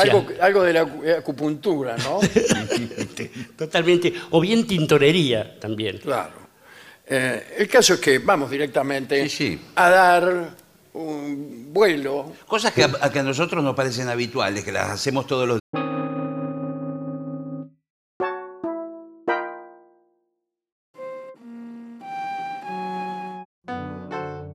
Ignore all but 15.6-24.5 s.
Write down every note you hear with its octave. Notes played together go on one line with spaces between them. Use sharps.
D#3 C4 C#4 C#5 D#6
F#4 C#5 A5
E4
F4 A#4 D#5 G5 B5
C5
A#3
G5
F#3 G#5
F#2 D3 B3
F#4 A4 C5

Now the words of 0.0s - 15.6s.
algo, algo de la acu- acupuntura, ¿no? Totalmente. O bien tintorería también. claro. Eh, el caso es que vamos directamente Sí, sí. a dar un vuelo. Cosas que a, a que a nosotros nos parecen habituales, que las hacemos todos los